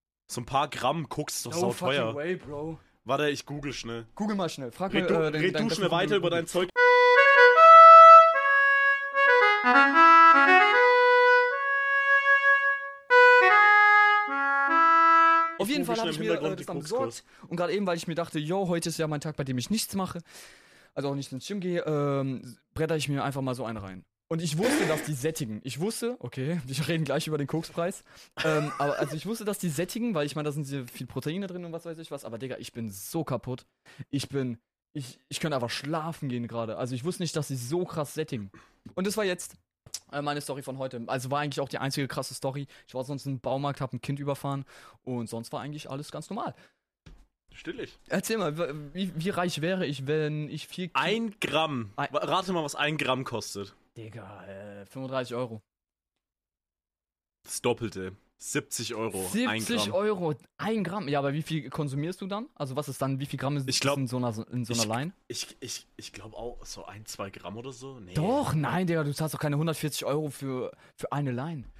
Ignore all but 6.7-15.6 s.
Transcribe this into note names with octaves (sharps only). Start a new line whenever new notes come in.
B4
C#5
C#5
B4
E5
C#5
C#5
B4
G#4
B3
C#4
E4
C#4
F#4
G#4
B4
C#5
B4
F#4
G#4
C#4
E4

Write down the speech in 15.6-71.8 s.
Auf ich jeden Fall habe ich mir äh, das dann besorgt. Und gerade eben, weil ich mir dachte, yo, heute ist ja mein Tag, bei dem ich nichts mache, also auch nicht ins Gym gehe, ähm, bretter ich mir einfach mal so einen rein. Und ich wusste, dass die sättigen. Ich wusste, okay, wir reden gleich über den Kokspreis. ähm, aber also ich wusste, dass die sättigen, weil ich meine, da sind sehr viel Proteine drin und was weiß ich was. Aber Digga, ich bin so kaputt. Ich bin, ich, ich könnte einfach schlafen gehen gerade. Also ich wusste nicht, dass sie so krass sättigen. Und das war jetzt äh, meine Story von heute. Also war eigentlich auch die einzige krasse Story. Ich war sonst im Baumarkt, hab ein Kind überfahren und sonst war eigentlich alles ganz normal. Stillig. Erzähl mal, wie, wie reich wäre ich, wenn ich vier Ki- Ein Gramm. Ein- Rate mal, was ein Gramm kostet. Digga, äh, 35 Euro. Das Doppelte. 70 Euro. ein 70 Gramm. Euro, ein Gramm. Ja, aber wie viel konsumierst du dann? Also was ist dann, wie viel Gramm ist Ich glaub- in so einer, in so einer ich- Line? Ich, ich, ich glaube auch so ein, zwei Gramm oder so. Nee. Doch, nein, Digga, du zahlst doch keine 140 Euro für, für eine Line.